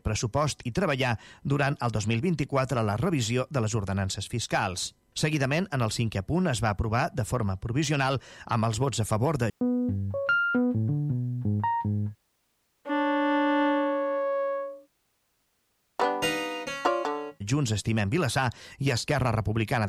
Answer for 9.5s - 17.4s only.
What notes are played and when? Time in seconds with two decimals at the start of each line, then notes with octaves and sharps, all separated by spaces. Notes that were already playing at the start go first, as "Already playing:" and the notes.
9.61 B3
9.89 G2
10.14 C#5
10.29 F6
10.54 B3
10.75 A2
10.89 D3
11.10 B2
11.45 G#2
11.64 A#5
11.84 G#2
12.87 D4 C#5
15.99 G3 B3 D4
16.22 D#4 B4 F5
16.67 C#4
16.85 F4 C#5 D5
17.05 D3